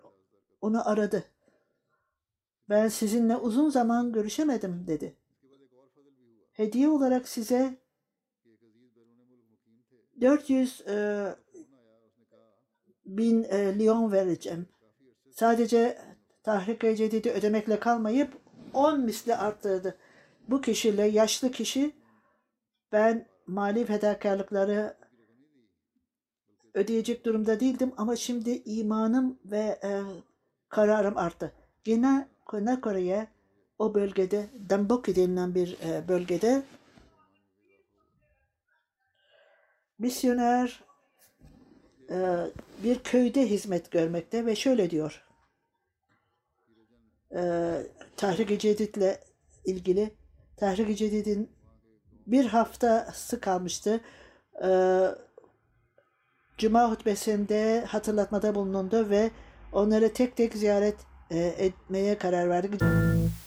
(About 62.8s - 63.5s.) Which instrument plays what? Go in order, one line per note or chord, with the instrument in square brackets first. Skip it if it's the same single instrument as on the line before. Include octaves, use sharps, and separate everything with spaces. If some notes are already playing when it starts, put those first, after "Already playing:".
Already playing: [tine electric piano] A#1 A2 E3 F6 A6